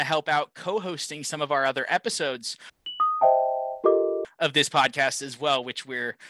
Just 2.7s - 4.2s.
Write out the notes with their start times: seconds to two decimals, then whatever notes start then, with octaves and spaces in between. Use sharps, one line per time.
2.86 F#7
3.00 D#6
3.21 C5 D#5 E5 G5 A5
3.84 F4 G4 A4 A#4 D#5 D6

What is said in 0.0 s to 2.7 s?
help out co-hosting some of our other episodes